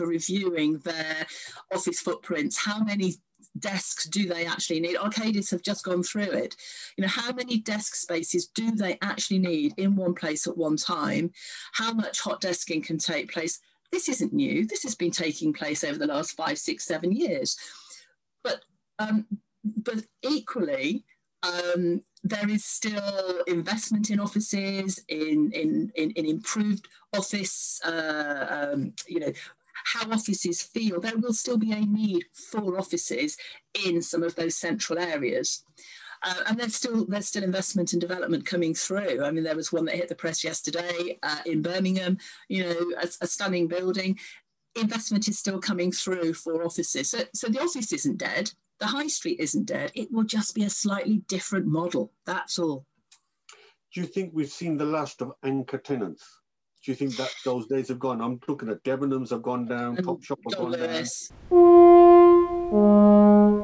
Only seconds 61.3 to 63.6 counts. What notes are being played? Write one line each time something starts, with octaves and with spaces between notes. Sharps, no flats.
F4
G#3